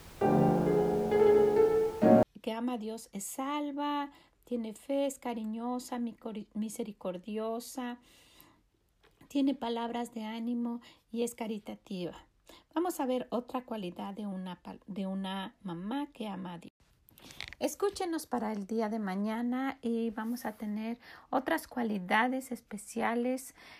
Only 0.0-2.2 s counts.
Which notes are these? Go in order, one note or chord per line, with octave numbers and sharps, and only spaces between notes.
E1 D2 D3 F3 G4
G#4
G#4
A4
G#4
A4
A#2 F#3 A#3 C#4 D#4